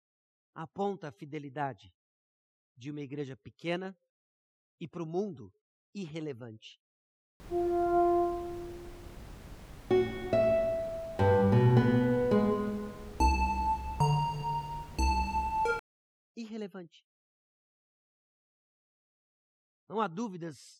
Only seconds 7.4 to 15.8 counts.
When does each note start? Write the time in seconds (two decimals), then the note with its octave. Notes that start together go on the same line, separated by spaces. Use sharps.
7.51 F4
9.91 F#4
10.33 E5
11.19 G2
11.52 B2
11.77 B3
12.31 G#3
13.20 C2 A5
14.00 D3 A#5
14.99 C2 A5
15.65 A#4